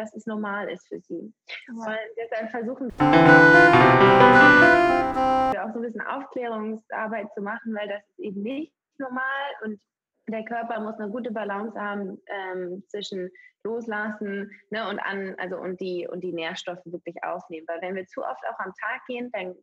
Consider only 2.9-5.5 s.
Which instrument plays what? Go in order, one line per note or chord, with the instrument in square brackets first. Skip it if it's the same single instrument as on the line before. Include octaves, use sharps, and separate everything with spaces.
[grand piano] D3 [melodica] C4
[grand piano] E3
[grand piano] D3 [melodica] B4
[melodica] F4
[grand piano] B2
[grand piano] C3 [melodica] C4
[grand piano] G3
[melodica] C4
[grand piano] B3
[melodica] B4
[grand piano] D4
[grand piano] E4 [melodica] F4
[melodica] C4
C4